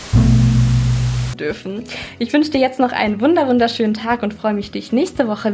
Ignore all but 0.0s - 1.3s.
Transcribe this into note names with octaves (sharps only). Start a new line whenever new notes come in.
A#1 B2 A3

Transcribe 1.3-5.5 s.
dürfen. Ich wünsche dir jetzt noch einen wunder wunderschönen Tag und freue mich, dich nächste Woche